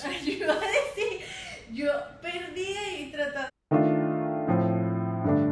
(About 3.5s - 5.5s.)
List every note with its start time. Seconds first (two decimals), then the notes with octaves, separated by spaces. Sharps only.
3.71 D#3 A3 D4 F4
4.47 A2 F3 C4
5.24 G2 D3 A3 D4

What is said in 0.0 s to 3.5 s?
Ay, Yo iba a decir, yo perdí